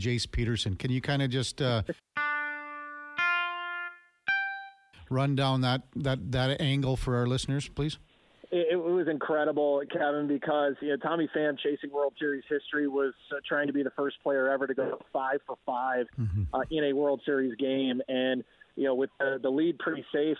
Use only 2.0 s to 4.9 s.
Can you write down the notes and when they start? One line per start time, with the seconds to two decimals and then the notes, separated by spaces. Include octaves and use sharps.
2.17 D4
3.18 F4
4.28 G5